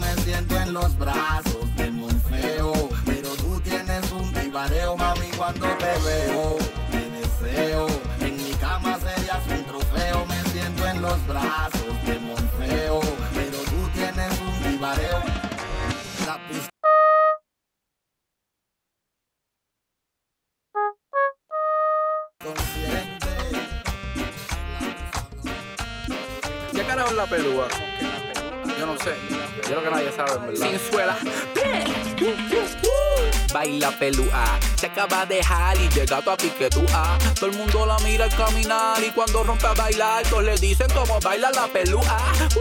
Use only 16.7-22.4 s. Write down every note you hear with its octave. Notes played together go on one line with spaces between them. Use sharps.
D#5
G#4
C#5
D#5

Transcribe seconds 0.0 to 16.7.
Me siento en los brazos del Morfeo. Pero tú tienes un tibareo, mami, cuando te veo, te deseo. En mi cama serías un trofeo. Me siento en los brazos del Morfeo. Pero tú tienes un tibareo. Lápiz